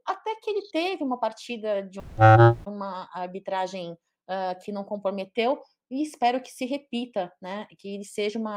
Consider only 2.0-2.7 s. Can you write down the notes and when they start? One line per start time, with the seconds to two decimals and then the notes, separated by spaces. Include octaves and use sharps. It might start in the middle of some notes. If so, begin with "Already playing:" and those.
2.20 A2
2.37 A#2